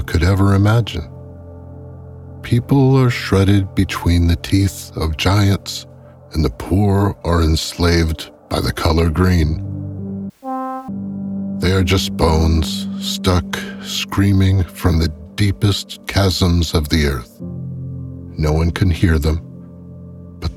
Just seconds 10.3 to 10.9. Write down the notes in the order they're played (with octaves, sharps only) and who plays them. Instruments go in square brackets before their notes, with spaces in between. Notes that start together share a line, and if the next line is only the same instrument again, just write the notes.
[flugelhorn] C4